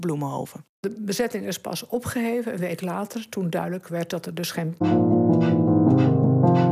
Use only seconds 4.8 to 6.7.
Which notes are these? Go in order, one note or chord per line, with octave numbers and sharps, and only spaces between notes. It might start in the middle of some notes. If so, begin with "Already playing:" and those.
Already playing: G#2 F3
A#2
A#2
E3
G#2
G#2
C3
D#3
C3
F3